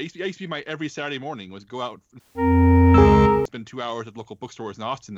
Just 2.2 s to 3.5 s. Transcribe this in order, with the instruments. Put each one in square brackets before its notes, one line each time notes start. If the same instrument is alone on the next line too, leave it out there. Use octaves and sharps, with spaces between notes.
[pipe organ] F2 C4 [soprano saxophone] A#4
[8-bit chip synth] C#2 C#3 G#3 [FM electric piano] G#4 E6